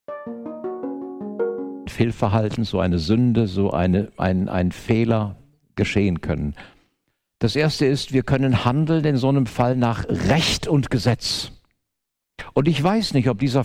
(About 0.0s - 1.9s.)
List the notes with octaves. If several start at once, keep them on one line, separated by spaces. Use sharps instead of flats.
D5
A#3
D#4
F#4
C#4 B4
F#4
G#3
F#4 A#4
C#4